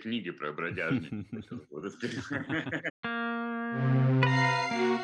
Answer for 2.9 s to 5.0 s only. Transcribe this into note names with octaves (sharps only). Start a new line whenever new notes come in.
A#3
C3
B4 F5 A#5 C7
A#3 F#4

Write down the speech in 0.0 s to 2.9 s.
книги про бродяжников.